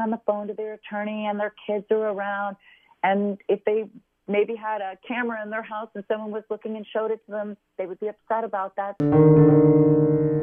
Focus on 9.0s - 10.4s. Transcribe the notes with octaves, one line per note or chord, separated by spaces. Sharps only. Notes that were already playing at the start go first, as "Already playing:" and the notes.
Already playing: D3
D#3
D3
D#3